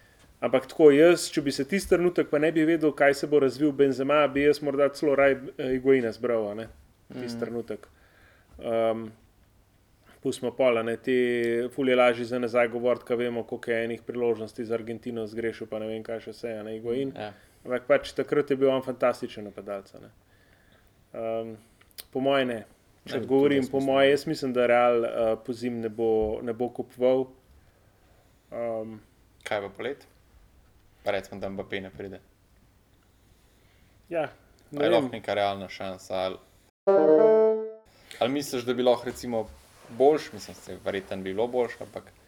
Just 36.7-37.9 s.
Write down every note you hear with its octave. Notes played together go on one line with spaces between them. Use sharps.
G3
D#3
D#3
A3